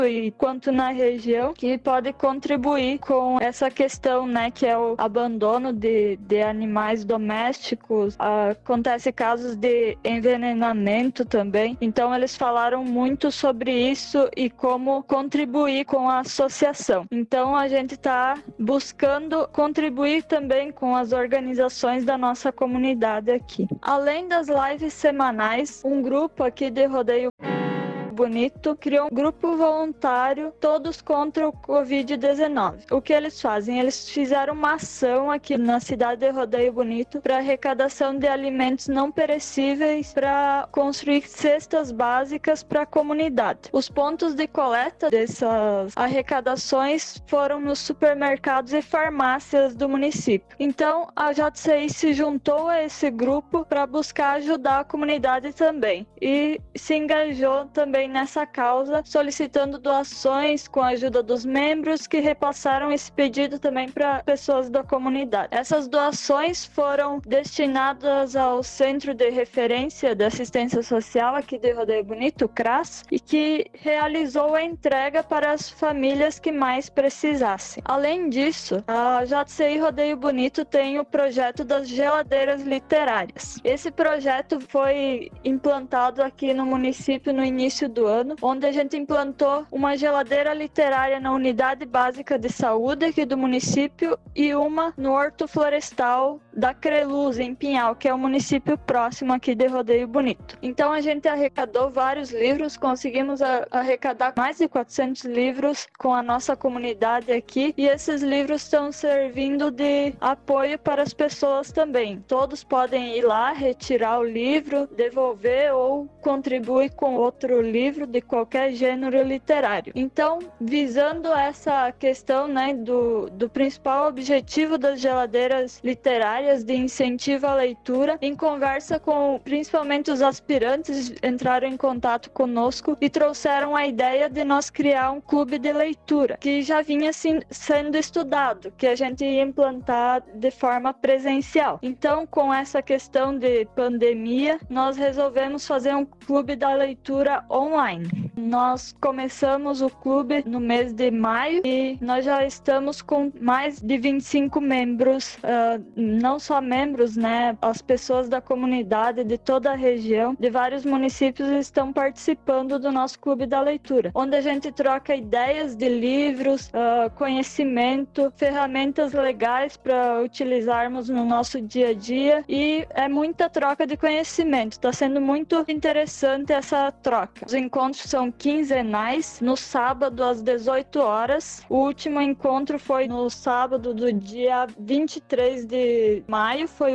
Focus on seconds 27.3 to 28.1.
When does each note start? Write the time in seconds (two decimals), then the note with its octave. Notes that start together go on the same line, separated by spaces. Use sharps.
27.40 D3 D#3 F#3 G3 B3 C#4